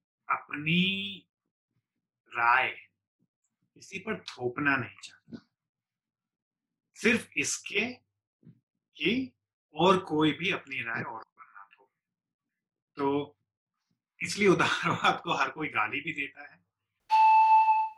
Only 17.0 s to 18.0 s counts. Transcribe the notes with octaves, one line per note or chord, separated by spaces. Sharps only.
A5